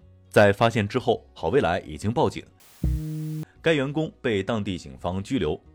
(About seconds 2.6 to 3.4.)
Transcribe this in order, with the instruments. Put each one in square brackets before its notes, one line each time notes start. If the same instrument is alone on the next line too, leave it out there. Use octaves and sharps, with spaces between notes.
[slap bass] B1 D#3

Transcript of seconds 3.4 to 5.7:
该员工被当地警方拘留。